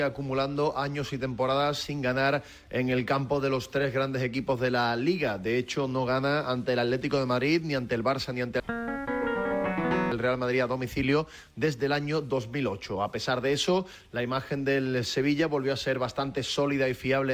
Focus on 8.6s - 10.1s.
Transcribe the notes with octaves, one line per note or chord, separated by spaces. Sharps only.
A#3
C#4
B3 C#4
A#3
A#4
G3
C#4
G3
F#3 F#4
E3
B3
F#3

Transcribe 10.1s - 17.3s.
el Real Madrid a domicilio desde el año 2008. A pesar de eso, la imagen del Sevilla volvió a ser bastante sólida y fiable